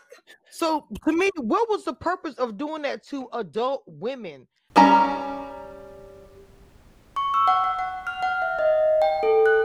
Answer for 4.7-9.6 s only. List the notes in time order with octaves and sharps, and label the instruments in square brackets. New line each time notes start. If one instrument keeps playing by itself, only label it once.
[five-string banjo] G3 C#4 A#5
[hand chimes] C#6
E6
F#5
F#5
F#5
F6
F#5
E5
D#5
G5
A4
F#6